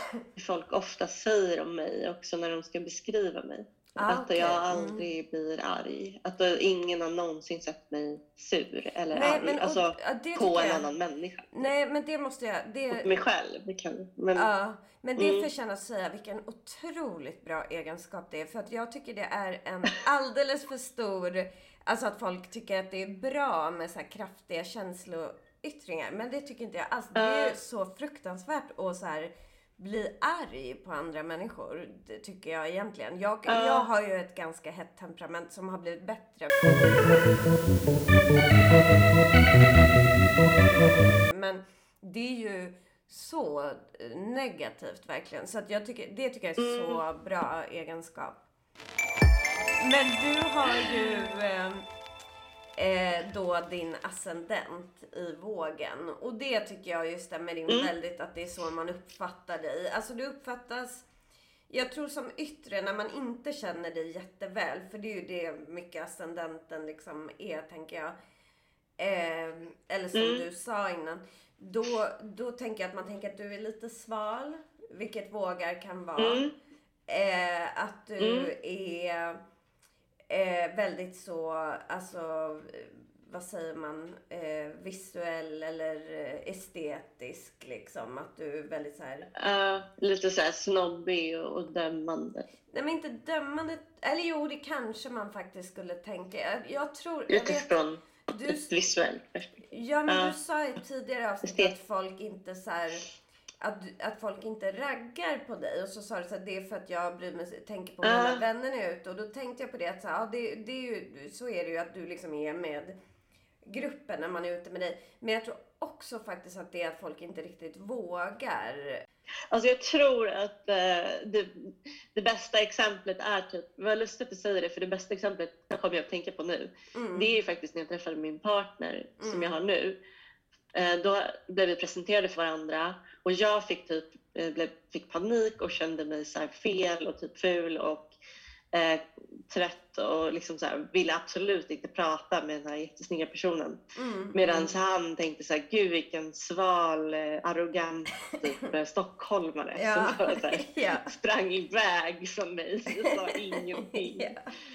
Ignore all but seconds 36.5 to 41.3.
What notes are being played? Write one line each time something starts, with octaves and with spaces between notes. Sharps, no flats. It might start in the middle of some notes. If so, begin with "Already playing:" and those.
Already playing: C#5
C#3 E3
A2 B4
A4
E3
B4
A2
E3
F#2
D3
F#2 D5
D3
F#5
G#2 E5
E3
G#2
E3
E2 F#5
E5
B2
E5
E2 E5
B2
F#2
E3
F#2 D5
E3
G#2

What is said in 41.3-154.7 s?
Men det är ju så negativt verkligen. Så att jag tycker, det tycker jag är mm. så bra egenskap. Men du har ju... Eh, eh, då din ascendent i vågen. Och det tycker jag just stämmer in mm. väldigt att det är så man uppfattar dig. Alltså du uppfattas, jag tror som yttre när man inte känner dig jätteväl, för det är ju det mycket ascendenten liksom är tänker jag. Eh, eller som mm. du sa innan. Då, då tänker jag att man tänker att du är lite sval, vilket vågar kan vara. Mm. Eh, att du mm. är eh, väldigt så, alltså vad säger man, eh, visuell eller eh, estetisk liksom? Att du är väldigt så här... Uh, lite så här snobbig och dömande. Nej men inte dömande, eller jo det kanske man faktiskt skulle tänka. Jag, jag tror... Utifrån du, ett visuellt perspektiv. Ja men uh, du sa i tidigare avsnitt att folk inte så här att, att folk inte raggar på dig. Och så sa du så att det är för att jag bryr mig, tänker på mina uh. vänner när ute. Och då tänkte jag på det att så, ja, det, det är ju, så är det ju att du liksom är med gruppen när man är ute med dig. Men jag tror också faktiskt att det är att folk inte riktigt vågar. Alltså jag tror att eh, det, det, bästa exemplet är typ, vad lustigt att du säger det, för det bästa exemplet kommer jag att tänka på nu. Mm. Det är ju faktiskt när jag träffade min partner mm. som jag har nu. Eh, då blev vi presenterade för varandra och jag fick, typ, eh, blev, fick panik och kände mig så fel och typ ful och eh, trött och liksom så här, ville absolut inte prata med den här jättesnygga personen. Mm. Medan mm. han tänkte så här, gud vilken sval, eh, arrogant typ, stockholmare ja. som bara så här, ja. sprang iväg från mig och sa ingenting.